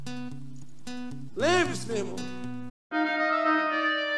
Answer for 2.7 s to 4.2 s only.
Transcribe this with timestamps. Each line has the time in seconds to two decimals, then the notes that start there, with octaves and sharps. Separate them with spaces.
2.92 D#4 F5
3.05 F5
3.18 D#5
3.32 E5
3.45 D#4 D#5
3.71 D5